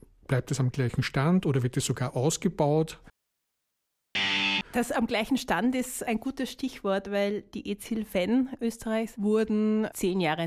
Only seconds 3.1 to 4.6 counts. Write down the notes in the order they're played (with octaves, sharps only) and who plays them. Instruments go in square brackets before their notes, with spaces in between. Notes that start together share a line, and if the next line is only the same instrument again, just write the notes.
[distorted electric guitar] G2